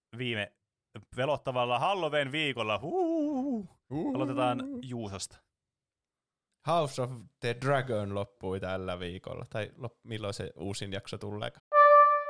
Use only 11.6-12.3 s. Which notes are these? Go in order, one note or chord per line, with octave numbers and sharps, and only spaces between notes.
D5